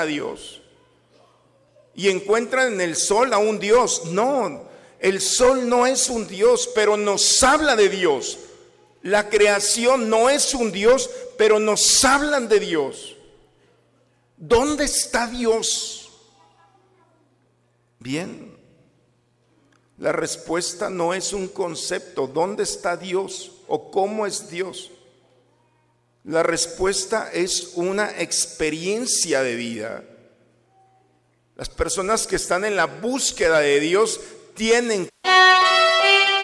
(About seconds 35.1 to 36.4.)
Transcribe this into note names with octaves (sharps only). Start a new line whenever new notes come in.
F#4
E5
G4